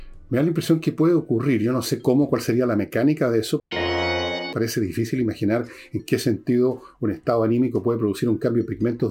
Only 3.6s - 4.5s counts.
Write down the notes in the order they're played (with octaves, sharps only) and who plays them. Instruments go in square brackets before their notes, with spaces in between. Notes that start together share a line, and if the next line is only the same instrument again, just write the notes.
[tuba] F2 [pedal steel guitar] C#4 A#4 [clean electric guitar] F4 D#5 [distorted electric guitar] F#5